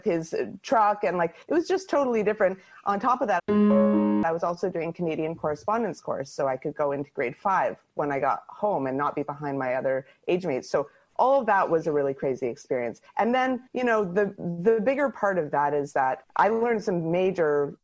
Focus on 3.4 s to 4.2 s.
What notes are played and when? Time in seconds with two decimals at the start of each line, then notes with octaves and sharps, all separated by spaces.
3.48 G#3
3.70 C#5
3.93 D#4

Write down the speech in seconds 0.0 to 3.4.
his truck. And like, it was just totally different. On top of that,